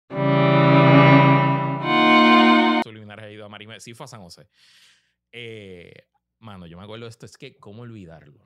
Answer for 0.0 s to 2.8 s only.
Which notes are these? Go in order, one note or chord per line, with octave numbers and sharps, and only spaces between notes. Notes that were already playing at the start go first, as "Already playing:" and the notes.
C#3 E3 G3
A#3 D#4 F4 F#5